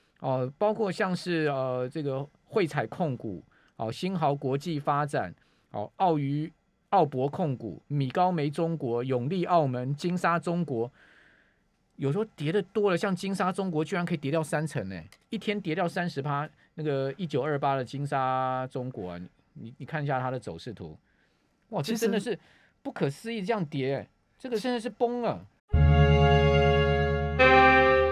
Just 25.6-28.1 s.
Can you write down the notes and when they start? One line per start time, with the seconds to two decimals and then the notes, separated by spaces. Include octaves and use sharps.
25.73 D#2 D3 A3 G#4 C#5 F5
27.39 C4 G4